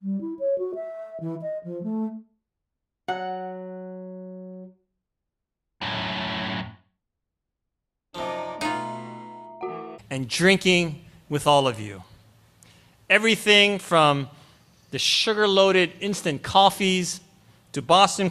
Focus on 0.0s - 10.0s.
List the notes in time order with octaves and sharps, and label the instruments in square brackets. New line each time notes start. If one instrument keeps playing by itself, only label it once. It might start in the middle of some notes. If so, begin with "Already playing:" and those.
[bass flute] G3
E4
C#5
F#4
E5
E3
D#5
F3
A3
[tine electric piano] F#3 [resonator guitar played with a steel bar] F#5
[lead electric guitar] F#2 A2
[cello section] F#2 D#4 D5 [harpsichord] C3 F3
[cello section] B2 A3 [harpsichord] B3 F5 [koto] D#4 F4 [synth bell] E5 A#5
[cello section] E3 A3 [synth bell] F#4 F#5